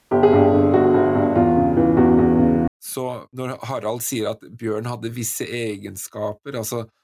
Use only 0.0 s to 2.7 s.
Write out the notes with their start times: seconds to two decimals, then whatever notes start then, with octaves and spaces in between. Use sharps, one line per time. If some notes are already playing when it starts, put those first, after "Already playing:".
0.11 G1 G4
0.23 G#4
0.33 G2 G4
0.53 D3
0.74 G1 F#4
0.94 G1
1.15 G2
1.35 E2 F4
1.57 C#3
1.77 E3
1.97 E2 F#4
2.18 E2
2.38 C#3